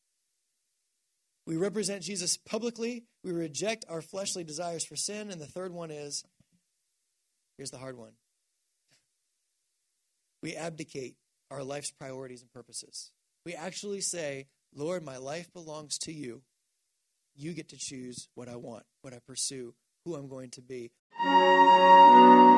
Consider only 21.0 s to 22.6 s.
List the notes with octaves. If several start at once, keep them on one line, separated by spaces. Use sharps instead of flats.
F#3 C#4 A#5
F#3 C#4
F#3 B3 D4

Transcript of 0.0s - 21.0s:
We represent Jesus publicly. We reject our fleshly desires for sin. And the third one is here's the hard one we abdicate our life's priorities and purposes. We actually say, Lord, my life belongs to you. You get to choose what I want, what I pursue, who I'm going to be,